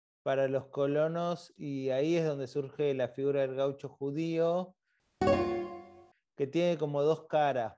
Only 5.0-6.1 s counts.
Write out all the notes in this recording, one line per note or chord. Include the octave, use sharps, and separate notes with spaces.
F#4
C#5
F4